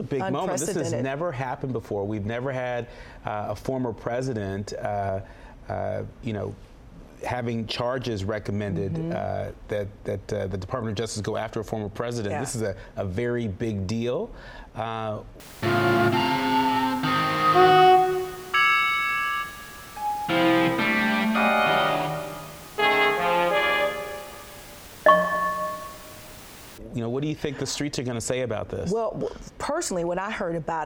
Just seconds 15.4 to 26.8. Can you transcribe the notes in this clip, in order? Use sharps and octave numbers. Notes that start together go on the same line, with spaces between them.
A2 C#3 F4
C4 A5 A#5
D#3 C4 D#6
F#4
D6 E6 G#6 C#7 F7 F#7
G#5
C2 F3 C4 E4
G3 A3 D4
F#3 G3 C#4 D5 D#5 F5 F#5
D#3 F#3 G3 D4 E5
D#3 A3 C#4 G#4
F3
D#2 G#4 D5
D#5 C#6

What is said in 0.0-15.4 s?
a big moment. This has never happened before. We've never had uh, a former president, uh, uh, you know having charges recommended mm-hmm. uh, that that uh, the Department of Justice go after a former president. Yeah. This is a, a very big deal. Uh,